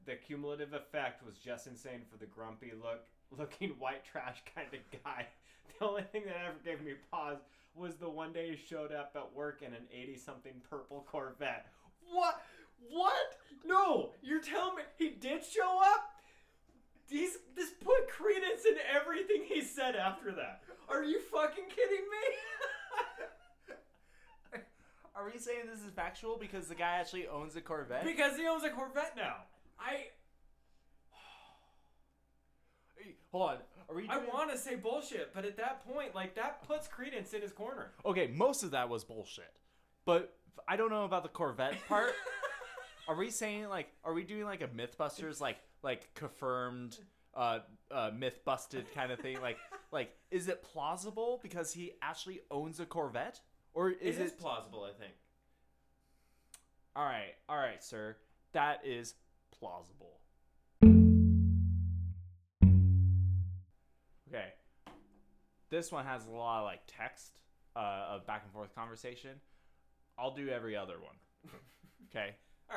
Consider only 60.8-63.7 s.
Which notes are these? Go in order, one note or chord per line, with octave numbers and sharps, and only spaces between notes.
F2 A3
F#2